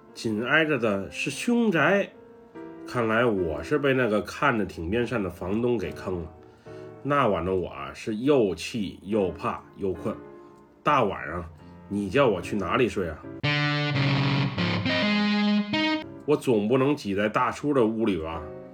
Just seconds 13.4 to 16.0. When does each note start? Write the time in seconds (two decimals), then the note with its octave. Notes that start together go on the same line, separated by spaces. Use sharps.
13.44 D3
13.95 B1 C#3
14.58 G#2 F3
14.86 C4 D#5
15.03 G#3
15.73 D#4